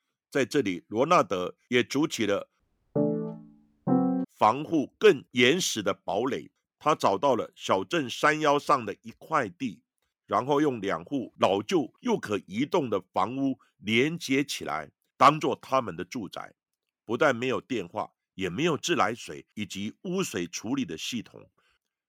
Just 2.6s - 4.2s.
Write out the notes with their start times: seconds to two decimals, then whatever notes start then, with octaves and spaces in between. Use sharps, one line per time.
2.95 E3 A3 D4
3.87 F#3 C4 F#4 B4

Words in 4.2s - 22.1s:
防护更严实的堡垒，他找到了小镇山腰上的一块地，然后用两户老旧又可移动的房屋连接起来，当做他们的住宅。不但没有电话，也没有自来水以及污水处理的系统。